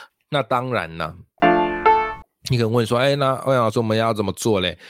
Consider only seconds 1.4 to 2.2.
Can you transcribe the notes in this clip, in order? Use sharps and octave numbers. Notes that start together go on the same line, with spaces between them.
F3 A3 D4 F5
A4